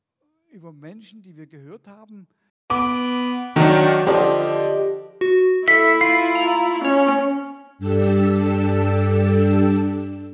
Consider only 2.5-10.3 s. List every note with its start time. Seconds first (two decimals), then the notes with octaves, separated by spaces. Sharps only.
2.70 B3 D6
3.56 D#3 F#3 D4
4.07 D3 F3 G4 D5 D#5
5.21 F#4
5.68 E4 A4 E5 B6
6.01 F4 C7
6.35 A#5
6.85 C#4 C#5
7.79 G2 D4 G4 A4 E6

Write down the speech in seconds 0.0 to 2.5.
über Menschen, die wir gehört haben